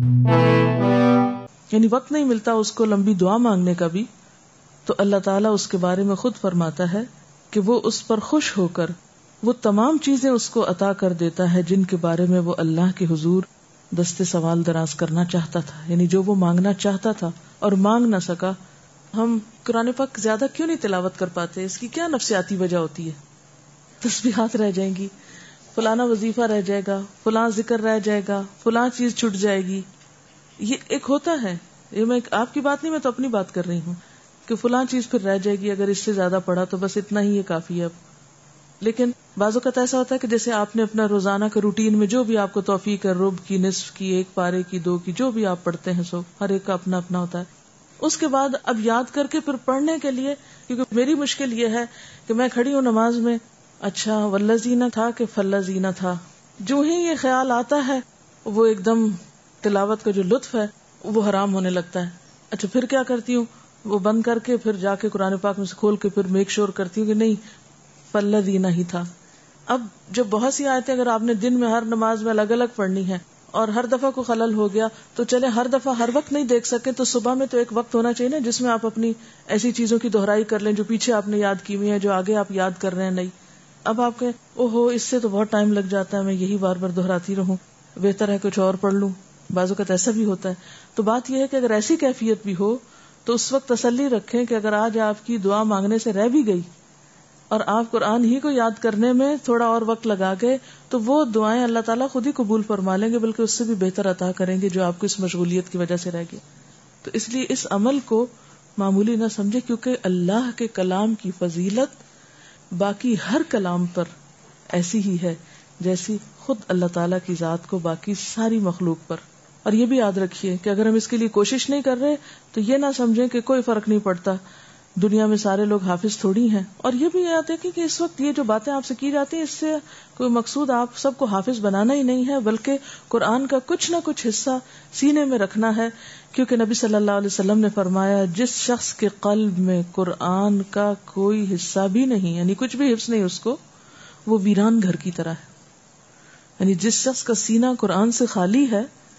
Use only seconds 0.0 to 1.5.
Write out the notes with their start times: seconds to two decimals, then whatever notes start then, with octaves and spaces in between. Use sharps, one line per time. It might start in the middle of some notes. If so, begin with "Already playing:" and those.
Already playing: B2
0.26 E3 A3
0.78 G3 B3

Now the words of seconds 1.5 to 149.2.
یعنی وقت نہیں ملتا اس کو لمبی دعا مانگنے کا بھی، تو اللہ تعالیٰ اس کے بارے میں خود فرماتا ہے کہ وہ اس پر خوش ہو کر وہ تمام چیزیں اس کو عطا کر دیتا ہے جن کے بارے میں وہ اللہ کے حضور دستے سوال دراز کرنا چاہتا تھا یعنی جو وہ مانگنا چاہتا تھا اور مانگ نہ سکا ہم قرآن پاک زیادہ کیوں نہیں تلاوت کر پاتے؟ اس کی کیا نفسیاتی وجہ ہوتی ہے؟ تصویرات رہ جائیں گی، فلانا وظیفہ رہ جائے گا، فلاں ذکر رہ جائے گا، فلاں چیز چھٹ جائے گی۔ یہ ایک ہوتا ہے۔ یہ میں آپ کی بات نہیں، میں تو اپنی بات کر رہی ہوں کہ فلاں چیز پھر رہ جائے گی۔ اگر اس سے زیادہ پڑھا تو بس اتنا ہی یہ کافی ہے اب۔ لیکن بعض اوقات ایسا ہوتا ہے کہ جیسے آپ نے اپنا روزانہ کا روٹین میں جو بھی آپ کو توفیق ہے رب کی، نصف کی، ایک پارے کی، دو کی، جو بھی آپ پڑھتے ہیں، سو ہر ایک کا اپنا اپنا ہوتا ہے۔ اس کے بعد اب یاد کر کے پھر پڑھنے کے لیے، کیونکہ میری مشکل یہ ہے کہ میں کھڑی ہوں نماز میں اچھا ولہ تھا کہ فل زینا تھا؟ جو ہی یہ خیال آتا ہے، وہ ایک دم تلاوت کا جو لطف ہے، وہ حرام ہونے لگتا ہے۔ اچھا پھر کیا کرتی ہوں؟ وہ بند کر کے پھر جا کے قرآن پاک میں سے کھول کے پھر میک شور کرتی ہوں کہ نہیں دینا ہی تھا۔ اب جب بہت سی آیتیں اگر آپ نے دن میں ہر نماز میں الگ الگ پڑھنی ہے اور ہر دفعہ کو خلل ہو گیا تو چلے ہر دفعہ ہر وقت نہیں دیکھ سکے تو صبح میں تو ایک وقت ہونا چاہیے نا جس میں آپ اپنی ایسی چیزوں کی دہرائی کر لیں جو پیچھے آپ نے یاد کی ہوئی ہے جو آگے آپ یاد کر رہے ہیں، نہیں۔ اب آپ کے او ہو اس سے تو بہت ٹائم لگ جاتا ہے، میں یہی بار بار دہراتی رہوں۔ بہتر ہے کچھ اور پڑھ لوں۔ بازو کا ایسا بھی ہوتا ہے۔ تو بات یہ ہے کہ اگر ایسی کیفیت بھی ہو، تو اس وقت تسلی رکھیں کہ اگر آج آپ کی دعا مانگنے سے رہ بھی گئی اور آپ قرآن ہی کو یاد کرنے میں تھوڑا اور وقت لگا گئے تو وہ دعائیں اللہ تعالیٰ خود ہی قبول فرما لیں گے، بلکہ اس سے بھی بہتر عطا کریں گے جو آپ کو اس مشغولیت کی وجہ سے رہ گئے تو اس لیے اس عمل کو معمولی نہ سمجھے، کیونکہ اللہ کے کلام کی فضیلت باقی ہر کلام پر ایسی ہی ہے جیسی خود اللہ تعالیٰ کی ذات کو باقی ساری مخلوق پر۔ اور یہ بھی یاد رکھیے کہ اگر ہم اس کے لیے کوشش نہیں کر رہے، تو یہ نہ سمجھیں کہ کوئی فرق نہیں پڑتا۔ دنیا میں سارے لوگ حافظ تھوڑی ہیں۔ اور یہ بھی یاد ہے کہ اس وقت یہ جو باتیں آپ سے کی جاتی ہیں، اس سے کوئی مقصود آپ سب کو حافظ بنانا ہی نہیں ہے، بلکہ قرآن کا کچھ نہ کچھ حصہ سینے میں رکھنا ہے۔ کیونکہ نبی صلی اللہ علیہ وسلم نے فرمایا، جس شخص کے قلب میں قرآن کا کوئی حصہ بھی نہیں یعنی کچھ بھی حفظ نہیں اس کو، وہ ویران گھر کی طرح ہے۔ یعنی جس شخص کا سینہ قرآن سے خالی ہے،